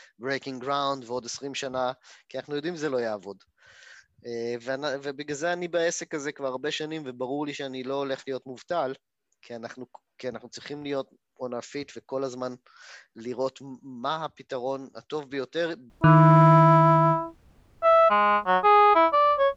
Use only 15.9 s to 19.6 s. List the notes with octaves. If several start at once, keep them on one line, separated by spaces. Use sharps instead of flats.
D#3 E4
E5
G#3
F#3
G#4
E4
D5
C#5